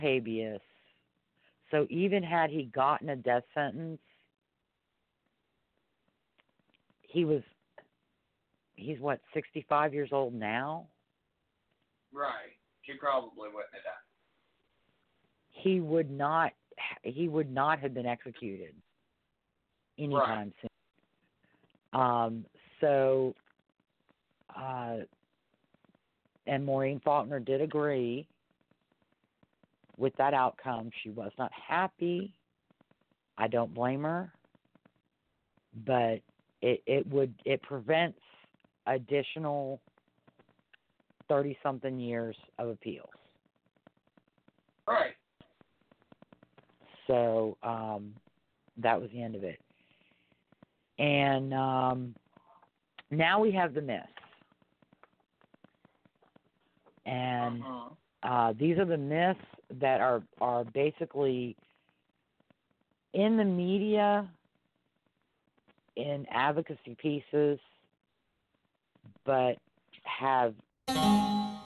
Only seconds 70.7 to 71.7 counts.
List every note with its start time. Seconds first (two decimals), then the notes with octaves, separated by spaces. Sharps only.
70.88 C4
70.95 D#3
71.03 G#3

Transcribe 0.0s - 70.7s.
habeas. So even had he gotten a death sentence, he was he's what 65 years old now Right. He probably wouldn't have done. he would not he would not have been executed anytime soon um so uh and Maureen Faulkner did agree with that outcome she was not happy I don't blame her but it it would it prevents additional 30 something years of appeals. Right. So um, that was the end of it. And um, now we have the myths. And Mhm. Uh, these are the myths that are, are basically in the media, in advocacy pieces, but have